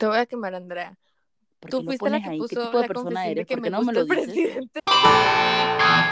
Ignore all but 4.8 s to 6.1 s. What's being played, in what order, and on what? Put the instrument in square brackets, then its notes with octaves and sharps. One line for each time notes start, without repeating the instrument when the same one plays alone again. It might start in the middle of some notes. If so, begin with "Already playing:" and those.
[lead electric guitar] G4 C5 [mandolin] B5 D6
[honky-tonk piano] A#1 A4
[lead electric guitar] E2 [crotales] G#6 C7